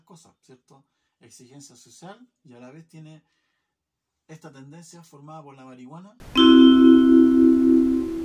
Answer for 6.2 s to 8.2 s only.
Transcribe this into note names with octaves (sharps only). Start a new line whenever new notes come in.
C4 E4 F#4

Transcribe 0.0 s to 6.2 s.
cosas, ¿cierto? Exigencia social y a la vez tiene esta tendencia formada por la marihuana,